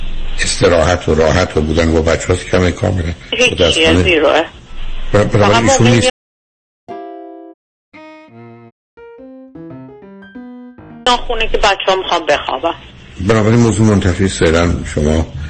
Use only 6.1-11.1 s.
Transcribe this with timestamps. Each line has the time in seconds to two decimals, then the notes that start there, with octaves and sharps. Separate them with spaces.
6.88 E4 G4 C5 F5
7.94 D#4
8.32 A#2
8.97 A#4
9.18 C4
9.55 E3
9.70 C3
9.88 G#4
10.02 G3
10.22 G6
10.35 B3
10.78 G#1
10.90 A#3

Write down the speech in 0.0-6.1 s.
استراحت و راحت و بودن با بچه هاست کمی کاملا هیچی زیروه. بنابراین ایشون نیست.